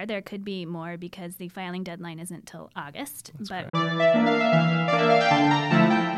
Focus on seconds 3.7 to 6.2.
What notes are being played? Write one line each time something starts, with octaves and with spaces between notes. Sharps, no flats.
E3 D5
E5
A#3 D4
F5
E5
E3 F5
A#3 D4 D5
E5
F5
G5
D3 A5
A#5
F3 A3 E4 A5
G5